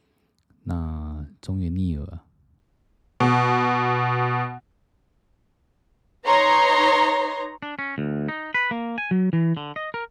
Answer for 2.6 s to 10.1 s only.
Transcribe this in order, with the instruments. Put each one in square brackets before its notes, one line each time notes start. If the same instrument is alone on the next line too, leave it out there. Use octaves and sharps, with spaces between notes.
[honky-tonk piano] B2
[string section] D#4 B4 C#5 A#5 C6
[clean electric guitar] D4
C#4
D2
D#4
B4
A#3
G#5
F#3
E3
D3
D#5
A#4